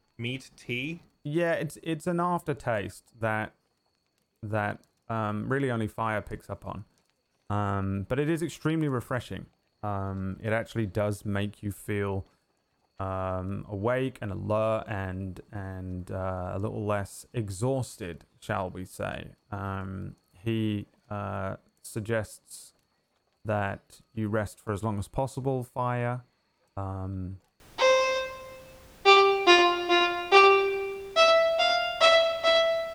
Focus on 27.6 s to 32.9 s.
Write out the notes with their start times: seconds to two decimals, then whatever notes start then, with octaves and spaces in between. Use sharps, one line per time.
27.79 C5
29.05 G4
29.47 F4
29.89 F4
30.32 G4
31.17 E5
31.59 F5
32.01 E5
32.44 E5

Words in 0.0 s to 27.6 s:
meat tea. Yeah, it's it's an aftertaste that that um, really only fire picks up on, um, but it is extremely refreshing. Um, it actually does make you feel um, awake and alert and and uh, a little less exhausted, shall we say? Um, he uh, suggests that you rest for as long as possible, Fire, um,